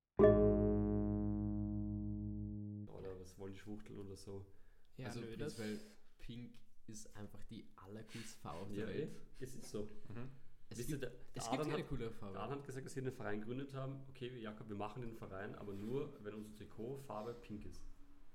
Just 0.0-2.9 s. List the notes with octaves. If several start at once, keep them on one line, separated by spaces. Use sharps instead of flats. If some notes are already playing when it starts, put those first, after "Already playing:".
A1 G#2 F#4 G#4 D#5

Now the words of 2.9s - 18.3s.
oder was wollen die schwuchteln oder so. ja, also nö, das, prinzipiell Pink ist einfach die allercoolste Farbe auf der Ja, Welt. es ist so. Es Wisst ihr, gibt, der, es gibt keine hat, coole Farbe. Adam hat gesagt, dass wir einen Verein gegründet haben. Okay, Jakob, wir machen den Verein, aber nur, wenn unser Trikot Farbe pink ist.